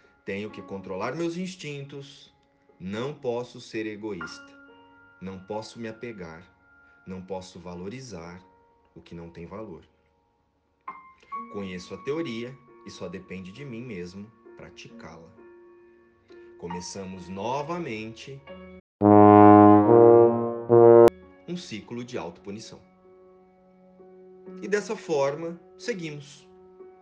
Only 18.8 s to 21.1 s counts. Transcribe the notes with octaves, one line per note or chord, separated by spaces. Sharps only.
G#2
A#2
A#2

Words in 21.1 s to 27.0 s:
um ciclo de autopunição. E dessa forma, seguimos